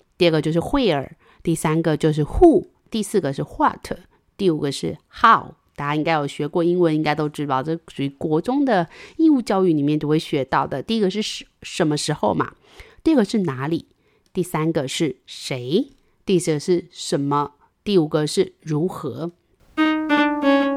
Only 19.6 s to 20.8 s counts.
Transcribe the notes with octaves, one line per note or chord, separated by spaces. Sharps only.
D#4
D4
C#4